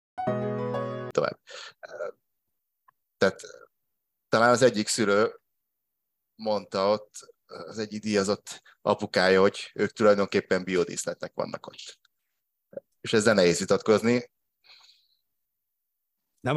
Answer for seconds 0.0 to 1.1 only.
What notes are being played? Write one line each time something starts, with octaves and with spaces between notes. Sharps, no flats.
F#5
B2 G#3 B3 D#5
G#4
B4
C#5